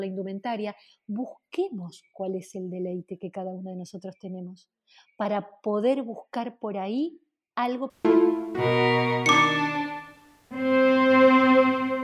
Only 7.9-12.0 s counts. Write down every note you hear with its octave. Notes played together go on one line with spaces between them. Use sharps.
A3 E4 F4
B2 F#4 A#4
D#3 D4 D6 C#7
C4 C5